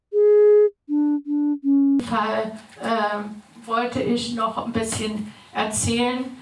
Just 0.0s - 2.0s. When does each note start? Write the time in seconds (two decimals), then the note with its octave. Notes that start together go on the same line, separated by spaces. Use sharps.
0.13 G#4
0.89 D4
1.26 D4
1.64 C#4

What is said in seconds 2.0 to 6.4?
Fall äh, wollte ich noch ein bisschen erzählen,